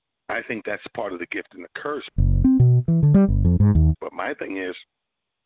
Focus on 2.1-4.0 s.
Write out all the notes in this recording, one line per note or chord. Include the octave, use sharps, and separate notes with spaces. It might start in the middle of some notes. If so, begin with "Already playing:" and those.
F#1
C4
B2
E3
D3
G3
G1
F2
G#2
D#2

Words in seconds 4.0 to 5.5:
But my thing is,